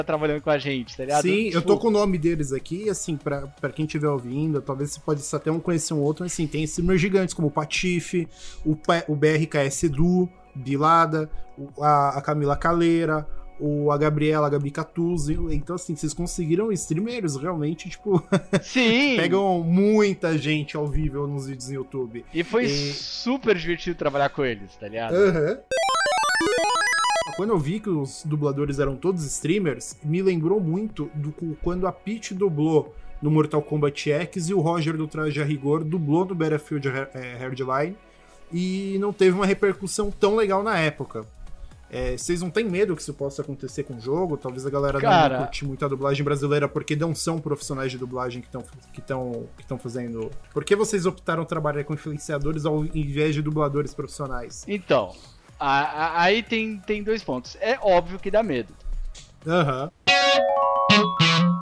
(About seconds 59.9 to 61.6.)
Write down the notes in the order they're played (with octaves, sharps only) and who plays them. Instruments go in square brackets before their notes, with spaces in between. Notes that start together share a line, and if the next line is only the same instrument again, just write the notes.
[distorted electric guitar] C#4 [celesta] F#5
[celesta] C#5
E5
G#5
C#6
B5
C#6
[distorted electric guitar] G#3 [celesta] C#6
[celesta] B5
E6
[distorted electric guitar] E3
[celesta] C#6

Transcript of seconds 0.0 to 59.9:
trabalhando com a gente, tá ligado? Sim, eu Tipo, tô com o nome deles aqui, assim, pra, pra quem estiver ouvindo, talvez você pode até um conhecer um outro, mas assim, tem streamers gigantes como o Patife, o, P- o BRKS Edu, Bilada, a, a Camila Caleira, o, a Gabriela, a Gabi Catuzzi, então assim, vocês conseguiram streamers realmente, tipo, Sim! pegam muita gente ao vivo nos vídeos no YouTube. E foi E- super divertido trabalhar com eles, tá ligado? Aham. Quando eu vi que os dubladores eram todos streamers, me lembrou muito do quando a Peach dublou no Mortal Kombat X e o Roger do Traje a Rigor dublou no Battlefield eh, Hardline e não teve uma repercussão tão legal na época. É, vocês não têm medo que isso possa acontecer com o jogo? Talvez a galera Cara- não curte muito a dublagem brasileira porque não são profissionais de dublagem que estão que tão, que tão fazendo. Por que vocês optaram trabalhar com influenciadores ao invés de dubladores profissionais? Então, a- a- aí tem, tem dois pontos. É óbvio que dá medo. Aham.